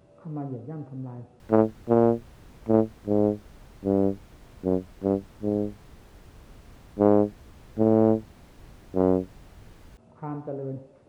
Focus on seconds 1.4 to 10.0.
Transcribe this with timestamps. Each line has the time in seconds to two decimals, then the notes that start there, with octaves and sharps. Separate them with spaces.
1.51 A2
1.89 A#2
2.68 A2
3.07 G#2
3.85 G2
4.64 F#2
5.03 G2
5.42 G#2
6.99 G#2
7.78 A2
8.95 F#2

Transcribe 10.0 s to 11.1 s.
ความเจริญ